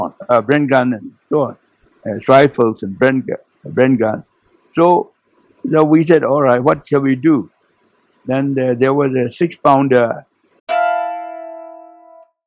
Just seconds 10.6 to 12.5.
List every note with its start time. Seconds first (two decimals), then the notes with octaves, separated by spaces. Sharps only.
10.69 E4 F5 A5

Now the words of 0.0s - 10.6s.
on, uh, Bren gun and so on, uh, rifles and Bren, gu- Bren gun. So, so we said, all right, what shall we do? Then there, there was a six pounder